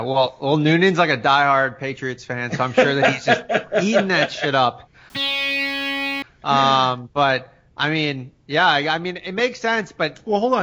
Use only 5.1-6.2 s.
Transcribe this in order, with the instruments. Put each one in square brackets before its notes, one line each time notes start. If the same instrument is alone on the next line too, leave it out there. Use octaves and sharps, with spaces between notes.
[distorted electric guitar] C#4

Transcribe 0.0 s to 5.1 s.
Well, well, Noonan's like a diehard Patriots fan, so I'm sure that he's just eating that shit up.